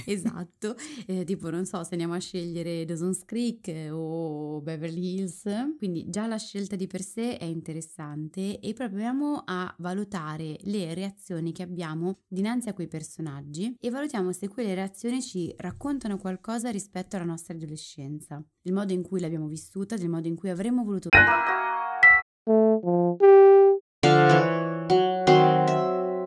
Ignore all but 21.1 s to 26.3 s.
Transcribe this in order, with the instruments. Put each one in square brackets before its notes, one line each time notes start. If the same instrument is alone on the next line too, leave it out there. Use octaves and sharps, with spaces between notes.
[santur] G5 G#5 C6 [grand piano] F#6 A#6 D#7
[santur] A#3 E4
F#4 D#5
[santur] E6 [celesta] B6
[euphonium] A3
F3
G4
[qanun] D3 F3 F5
E3 C#5
F#3
D#3 F#3 C4 C6
E5